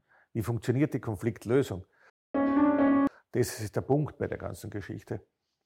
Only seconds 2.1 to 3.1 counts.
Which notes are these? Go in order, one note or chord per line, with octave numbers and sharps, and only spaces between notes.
C#4
D4
C#4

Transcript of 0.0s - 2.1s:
Wie funktioniert die Konfliktlösung?